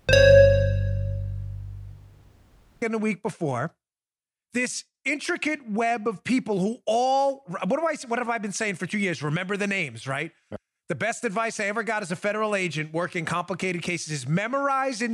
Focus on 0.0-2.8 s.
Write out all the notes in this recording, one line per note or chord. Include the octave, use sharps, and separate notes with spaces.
G1 C5 C#5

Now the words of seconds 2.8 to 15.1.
and the week before, this intricate web of people who all what do I what have I been saying for two years? Remember the names, right? The best advice I ever got as a federal agent working complicated cases is memorize in